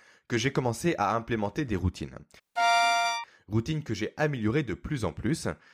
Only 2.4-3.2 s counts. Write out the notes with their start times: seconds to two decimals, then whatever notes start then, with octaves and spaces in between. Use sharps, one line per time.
2.57 F5 A#5 D6